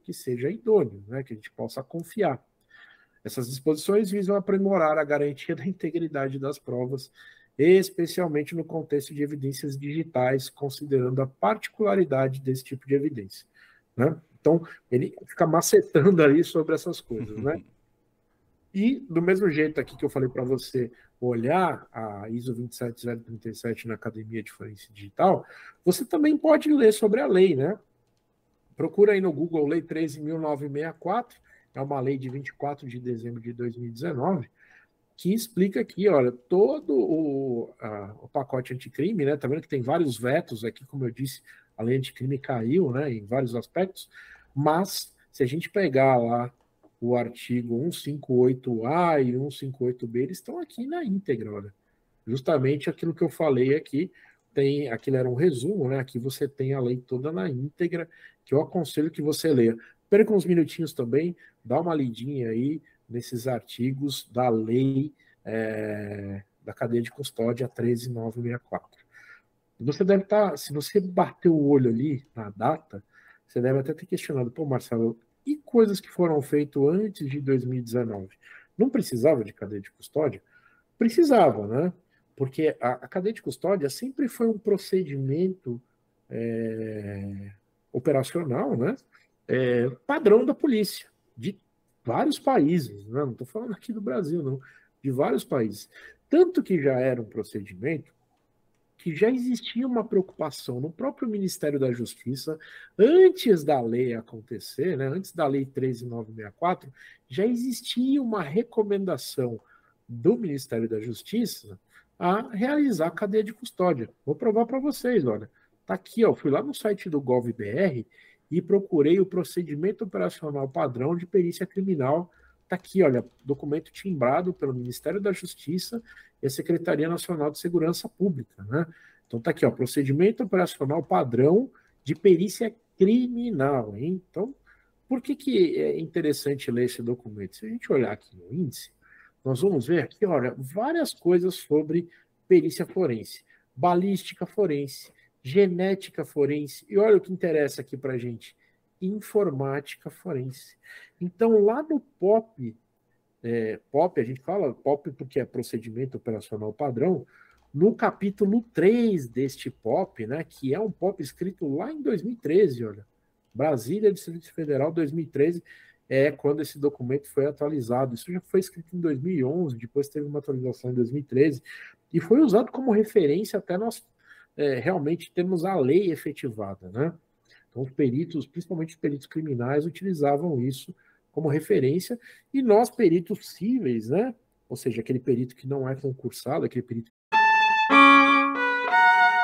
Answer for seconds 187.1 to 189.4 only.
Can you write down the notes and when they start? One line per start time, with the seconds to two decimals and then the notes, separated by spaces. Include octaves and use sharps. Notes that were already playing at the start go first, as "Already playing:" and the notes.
187.33 A5
187.90 C#4 D6
188.56 B4
188.91 F#5 A#5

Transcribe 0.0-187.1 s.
que seja idôneo, né, que a gente possa confiar. Essas disposições visam aprimorar a garantia da integridade das provas, especialmente no contexto de evidências digitais, considerando a particularidade desse tipo de evidência. Né? Então, ele fica macetando ali sobre essas coisas. Né? E, do mesmo jeito aqui que eu falei para você olhar a ISO 27037 na Academia de Forense Digital, você também pode ler sobre a lei, né? Procura aí no Google Lei 13.964, é uma lei de 24 de dezembro de 2019, que explica aqui, olha, todo o, a, o pacote anticrime, né? Tá vendo que tem vários vetos aqui, como eu disse, a lei anticrime caiu, né, em vários aspectos, mas se a gente pegar lá o artigo 158A e 158B, eles estão aqui na íntegra, olha. Justamente aquilo que eu falei aqui, tem, aquilo era um resumo, né? Aqui você tem a lei toda na íntegra, que eu aconselho que você leia. Perca uns minutinhos também, dá uma lidinha aí nesses artigos da lei é, da cadeia de custódia 13964. Você deve estar, tá, se você bater o olho ali na data, você deve até ter questionado, pô, Marcelo, e coisas que foram feitas antes de 2019? Não precisava de cadeia de custódia? Precisava, né? Porque a, a cadeia de custódia sempre foi um procedimento é, operacional, né? É, padrão da polícia, de vários países, né? não estou falando aqui do Brasil, não, de vários países. Tanto que já era um procedimento que já existia uma preocupação no próprio Ministério da Justiça, antes da lei acontecer, né, antes da lei 13964, já existia uma recomendação do Ministério da Justiça a realizar a cadeia de custódia. Vou provar para vocês, olha. Tá aqui, ó, fui lá no site do GovBR e procurei o procedimento operacional padrão de perícia criminal Está aqui, olha, documento timbrado pelo Ministério da Justiça e a Secretaria Nacional de Segurança Pública, né? Então está aqui, ó, procedimento operacional padrão de perícia criminal, hein? Então, por que, que é interessante ler esse documento? Se a gente olhar aqui no índice, nós vamos ver aqui, olha, várias coisas sobre perícia forense, balística forense, genética forense, e olha o que interessa aqui para gente, informática forense. Então, lá no POP, é, POP, a gente fala POP porque é procedimento operacional padrão, no capítulo 3 deste POP, né, que é um POP escrito lá em 2013, olha, Brasília, Distrito Federal, 2013, é quando esse documento foi atualizado. Isso já foi escrito em 2011, depois teve uma atualização em 2013, e foi usado como referência até nós é, realmente termos a lei efetivada, né? Então, os peritos, principalmente os peritos criminais, utilizavam isso como referência, e nós, peritos cíveis, né? Ou seja, aquele perito que não é concursado, aquele perito